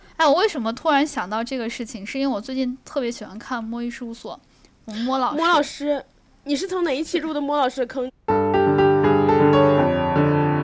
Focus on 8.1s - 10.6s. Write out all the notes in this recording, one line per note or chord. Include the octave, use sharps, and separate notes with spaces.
G2 A4
G4
D3
G4
G2 G#4
A4
D3
C#5
F2
D3